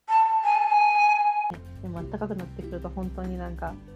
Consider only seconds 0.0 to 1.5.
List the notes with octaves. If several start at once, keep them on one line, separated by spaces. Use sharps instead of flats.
A5
G#5
A5
A5
G#5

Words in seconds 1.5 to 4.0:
ねでも暖かくなってくると本当になんかは